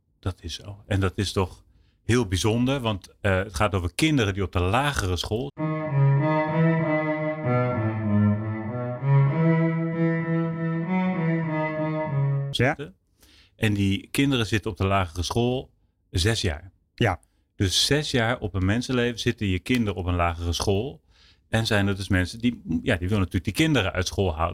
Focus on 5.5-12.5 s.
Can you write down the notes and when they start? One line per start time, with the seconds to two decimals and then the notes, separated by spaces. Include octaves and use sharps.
5.58 D#3
5.89 C#3
6.20 D#3
6.51 E3
6.82 D#3
7.44 B2
7.75 A2
8.06 G#2
8.37 A2
8.68 B2
8.99 C#3
9.30 E3
9.92 E3
10.23 E3
10.54 E3
10.85 F#3
11.16 E3
11.47 D#3
11.78 D#3
12.09 C#3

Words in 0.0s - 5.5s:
dat is zo. En dat is toch heel bijzonder, want eh, het gaat over kinderen die op de lagere school Ja.